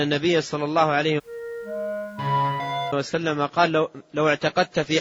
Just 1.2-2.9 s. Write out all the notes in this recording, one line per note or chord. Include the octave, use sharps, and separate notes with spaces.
A#4
G#3
C#3 B5
B4 F5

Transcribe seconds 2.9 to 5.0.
وسلم قال لو, لو اعتقدت في